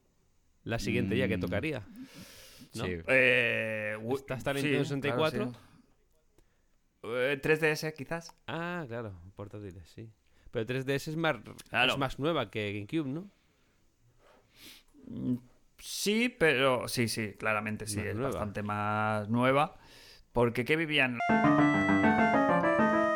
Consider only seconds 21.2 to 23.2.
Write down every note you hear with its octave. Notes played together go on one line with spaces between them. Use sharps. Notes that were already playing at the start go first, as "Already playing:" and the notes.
Already playing: F5
A3
D3 D#5
D3 E5
G2
G2
A3 F#5
A3 F5
C#4 D#5
F3 D5
E4 D5
A3 D#5
E4